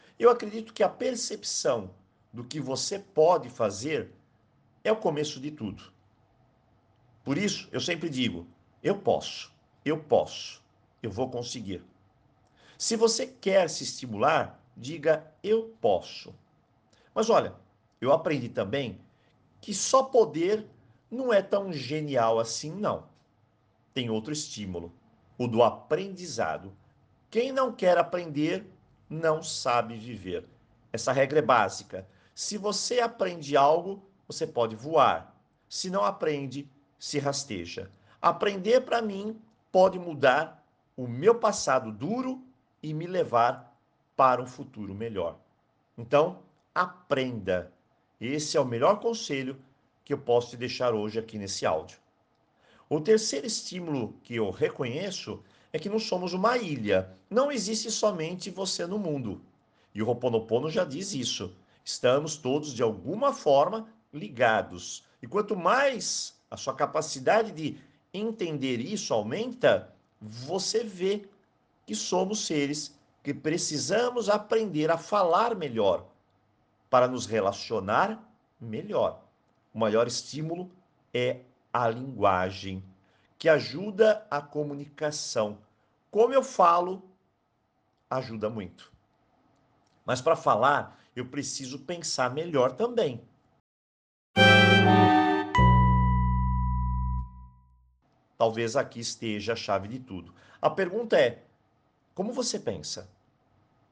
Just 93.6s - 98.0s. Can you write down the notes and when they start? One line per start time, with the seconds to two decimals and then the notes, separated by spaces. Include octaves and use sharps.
94.37 G#2 F#3 G4 C5 E5 G5
94.85 D#4 G4 F#5 A5
95.55 B1 B5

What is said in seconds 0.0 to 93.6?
Eu acredito que a percepção do que você pode fazer é o começo de tudo. Por isso, eu sempre digo: eu posso, eu posso, eu vou conseguir. Se você quer se estimular, diga eu posso. Mas olha, eu aprendi também que só poder não é tão genial assim, não. Tem outro estímulo, o do aprendizado. Quem não quer aprender não sabe viver. Essa regra é básica. Se você aprende algo, você pode voar. Se não aprende, se rasteja. Aprender para mim pode mudar o meu passado duro e me levar para um futuro melhor. Então, aprenda. Esse é o melhor conselho que eu posso te deixar hoje aqui nesse áudio. O terceiro estímulo que eu reconheço é que não somos uma ilha. Não existe somente você no mundo. E o Ho'oponopono já diz isso. Estamos todos, de alguma forma, ligados. E quanto mais a sua capacidade de entender isso aumenta, você vê que somos seres que precisamos aprender a falar melhor, para nos relacionar melhor. O maior estímulo é a linguagem, que ajuda a comunicação. Como eu falo, ajuda muito. Mas para falar, eu preciso pensar melhor também.